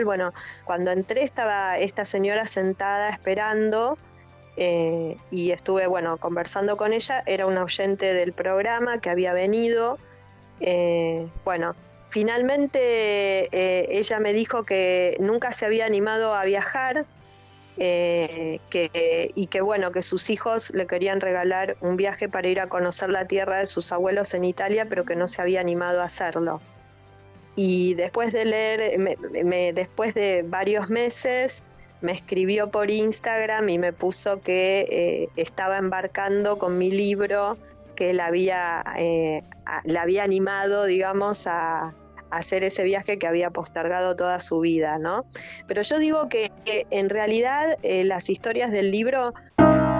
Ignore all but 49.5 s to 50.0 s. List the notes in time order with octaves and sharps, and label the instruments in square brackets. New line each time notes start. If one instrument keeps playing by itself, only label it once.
[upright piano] C2 D#4